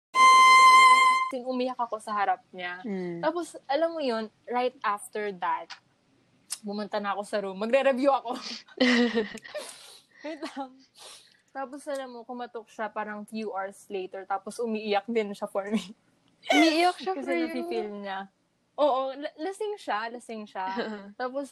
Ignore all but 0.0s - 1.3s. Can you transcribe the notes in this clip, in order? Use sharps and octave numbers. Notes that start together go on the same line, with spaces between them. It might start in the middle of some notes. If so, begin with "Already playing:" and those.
C6